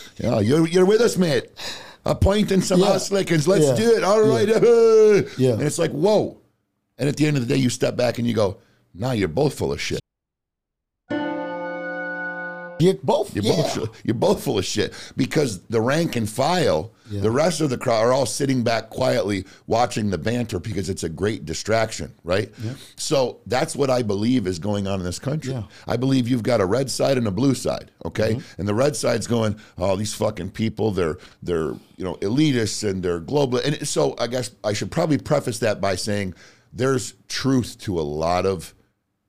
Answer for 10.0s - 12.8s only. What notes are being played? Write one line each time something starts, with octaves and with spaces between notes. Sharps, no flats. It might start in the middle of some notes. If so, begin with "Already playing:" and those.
F3 D4 E4 C5 F#5